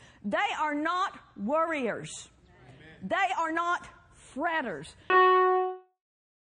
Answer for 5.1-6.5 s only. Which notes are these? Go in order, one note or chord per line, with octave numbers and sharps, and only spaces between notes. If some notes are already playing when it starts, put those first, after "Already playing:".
Already playing: F#4